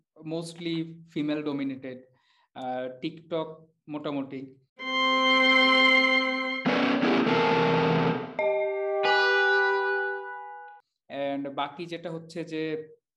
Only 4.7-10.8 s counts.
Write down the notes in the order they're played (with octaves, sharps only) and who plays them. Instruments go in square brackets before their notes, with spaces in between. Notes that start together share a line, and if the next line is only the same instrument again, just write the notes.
[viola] C4 C6
[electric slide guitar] A3 B3 C#4 B4 C#5 D5
A3 B3 C#4 E4 G4 G#4
E2 C3 A3 G#4 A#4 A5
[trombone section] G4 [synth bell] D#5
[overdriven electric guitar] B4 [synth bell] G#5